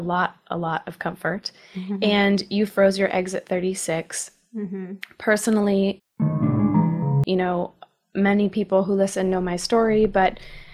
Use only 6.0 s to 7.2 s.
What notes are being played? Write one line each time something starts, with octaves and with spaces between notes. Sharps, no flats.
D#3 A3
C2 A2 D4
G#3
E3 A#5
C#3